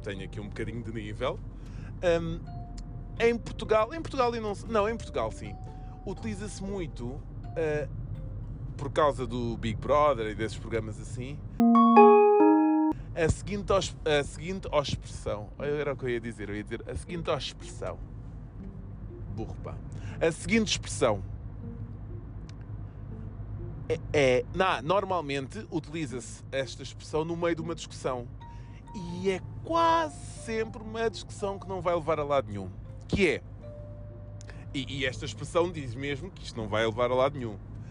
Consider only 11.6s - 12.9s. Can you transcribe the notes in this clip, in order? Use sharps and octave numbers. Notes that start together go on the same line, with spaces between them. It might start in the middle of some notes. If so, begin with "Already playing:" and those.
Already playing: A#3
C#6
G#4 G#5
D#4